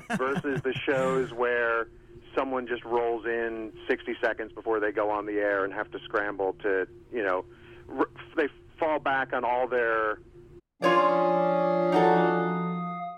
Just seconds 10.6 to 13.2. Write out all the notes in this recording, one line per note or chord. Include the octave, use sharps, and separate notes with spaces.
F3 C#4 D4 F4 C#5 D5 F5 D#6
D#4 F#4 A4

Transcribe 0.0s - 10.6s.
versus the shows where someone just rolls in 60 seconds before they go on the air and have to scramble to, you know, r- they fall back on all their